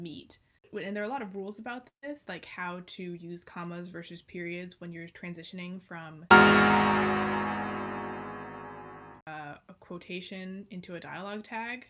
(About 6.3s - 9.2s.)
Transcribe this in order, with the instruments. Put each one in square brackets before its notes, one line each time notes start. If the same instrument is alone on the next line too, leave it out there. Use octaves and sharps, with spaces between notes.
[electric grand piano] G#1 E2 G#3 F#4 A#5 F6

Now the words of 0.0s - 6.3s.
meet. And there are a lot of rules about this, like how to use commas versus periods when you're transitioning from